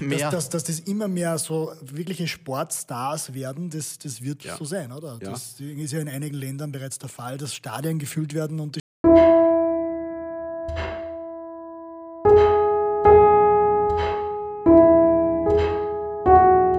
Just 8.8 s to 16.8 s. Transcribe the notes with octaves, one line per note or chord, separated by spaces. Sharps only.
E4
G#4
G#4
E4
G#4
F#4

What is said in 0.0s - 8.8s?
mehr. dass, dass, dass das immer mehr so wirkliche Sportstars werden, das, das wird Ja. so sein, oder? Ja. Das ist ja in einigen Ländern bereits der Fall, dass Stadien gefüllt werden und die